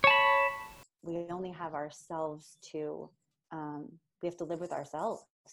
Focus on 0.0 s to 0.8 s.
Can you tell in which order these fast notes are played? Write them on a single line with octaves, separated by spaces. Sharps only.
C#5 A5 B5